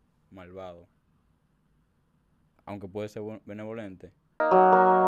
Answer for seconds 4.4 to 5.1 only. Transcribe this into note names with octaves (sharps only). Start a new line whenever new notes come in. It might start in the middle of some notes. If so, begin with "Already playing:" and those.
Already playing: A#3 D#4
F#3
A#3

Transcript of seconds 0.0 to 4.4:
malvado. Aunque puede ser benevolente,